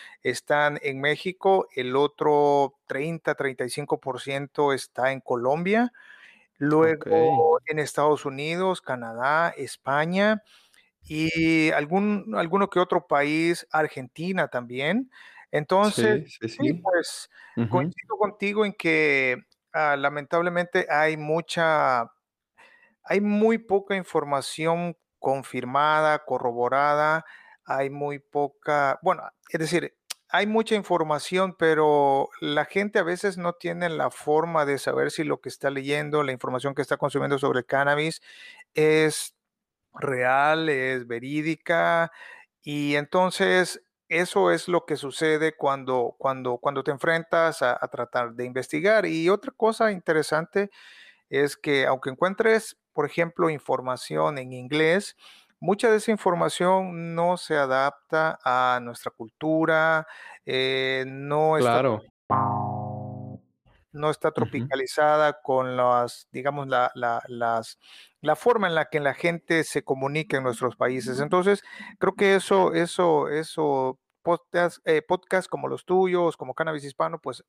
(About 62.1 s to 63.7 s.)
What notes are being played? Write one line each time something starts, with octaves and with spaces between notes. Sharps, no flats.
G#2 C3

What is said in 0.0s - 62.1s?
están en México, el otro 30-35% está en Colombia, luego en Estados Unidos, Canadá, España y algún, alguno que otro país, Argentina también. Entonces, sí, pues coincido contigo en que ah, lamentablemente hay mucha, hay muy poca información confirmada, corroborada, hay muy poca, bueno, es decir, hay mucha información, pero la gente a veces no tiene la forma de saber si lo que está leyendo, la información que está consumiendo sobre cannabis es real, es verídica, y entonces eso es lo que sucede cuando, cuando, cuando te enfrentas a, a tratar de investigar. Y otra cosa interesante es que aunque encuentres por ejemplo, información en inglés, mucha de esa información no se adapta a nuestra cultura, eh, no, está,